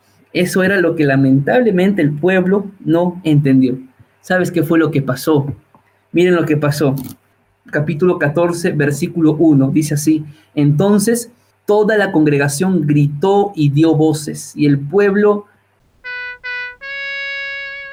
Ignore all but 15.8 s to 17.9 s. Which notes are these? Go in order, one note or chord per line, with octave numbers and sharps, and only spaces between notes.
B4
B4
C#5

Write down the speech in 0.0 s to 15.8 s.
Eso era lo que lamentablemente el pueblo no entendió. ¿Sabes qué fue lo que pasó? Miren lo que pasó capítulo 14, versículo 1. Dice así, entonces toda la congregación gritó y dio voces, y el pueblo